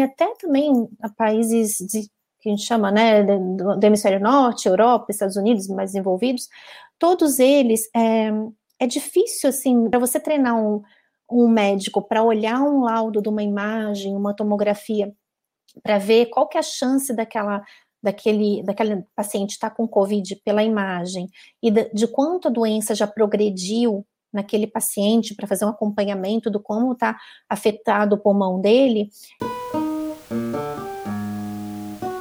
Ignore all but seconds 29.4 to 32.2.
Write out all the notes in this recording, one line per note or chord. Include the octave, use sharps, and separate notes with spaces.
B4
D#4
A#2
D3
G4
G#2
F#4